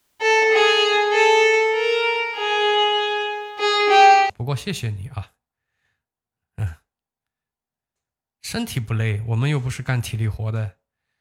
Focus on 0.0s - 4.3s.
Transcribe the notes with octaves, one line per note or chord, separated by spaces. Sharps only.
A4
G#4
A4
A#4
G#4
G#4
G4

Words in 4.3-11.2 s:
不过谢谢你啊，嗯，身体不累，我们又不是干体力活的，